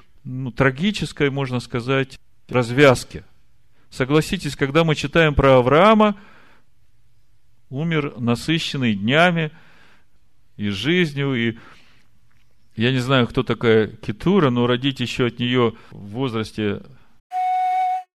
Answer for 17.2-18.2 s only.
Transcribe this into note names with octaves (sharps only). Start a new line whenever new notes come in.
F#5